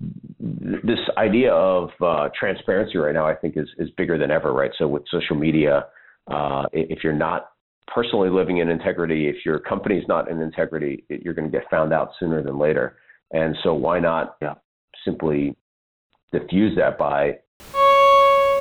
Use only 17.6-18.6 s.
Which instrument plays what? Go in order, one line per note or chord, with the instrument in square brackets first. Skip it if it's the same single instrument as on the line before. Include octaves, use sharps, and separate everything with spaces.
[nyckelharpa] C#5